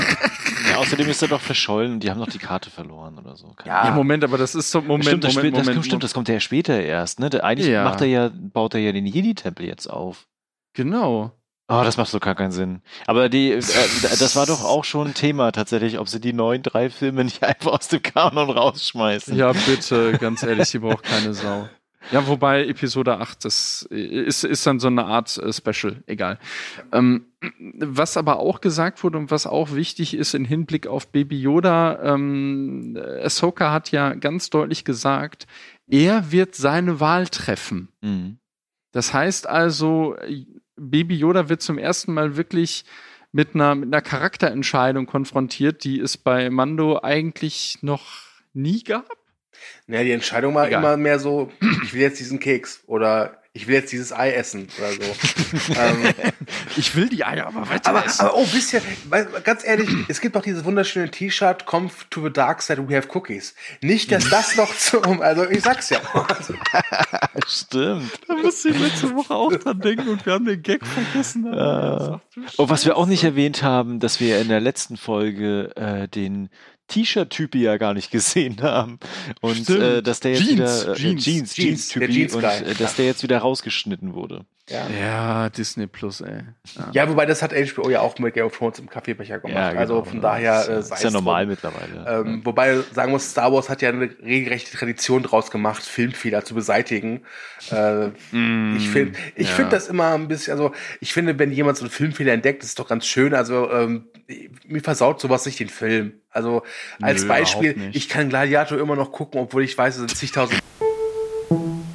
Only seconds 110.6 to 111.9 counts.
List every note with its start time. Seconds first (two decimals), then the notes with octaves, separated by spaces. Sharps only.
110.81 A4
111.51 E3